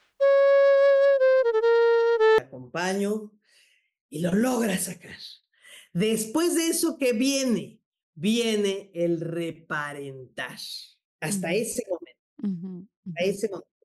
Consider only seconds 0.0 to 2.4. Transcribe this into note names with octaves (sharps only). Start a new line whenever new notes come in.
C#5
C5
A#4
A4
A#4
A4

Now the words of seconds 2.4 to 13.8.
acompaño y lo logras sacar. Después de eso que viene, viene el reparentar. Hasta ese momento. A ese momento